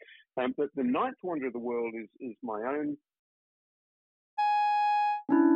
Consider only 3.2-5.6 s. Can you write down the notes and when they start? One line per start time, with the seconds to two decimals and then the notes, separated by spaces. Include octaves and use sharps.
4.39 G#5
5.29 C#4 D4 E4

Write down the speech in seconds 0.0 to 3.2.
Um, but the ninth wonder of the world is, is my own